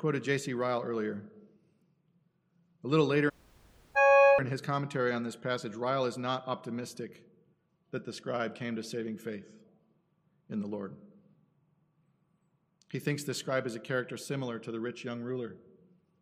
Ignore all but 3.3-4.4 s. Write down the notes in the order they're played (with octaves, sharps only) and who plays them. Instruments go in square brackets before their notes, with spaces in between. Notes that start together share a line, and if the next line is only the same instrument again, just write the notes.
[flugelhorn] C#5 [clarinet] G#5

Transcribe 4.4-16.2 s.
in his commentary on this passage, Ryle is not optimistic that the scribe came to saving faith in the Lord. He thinks the scribe is a character similar to the rich young ruler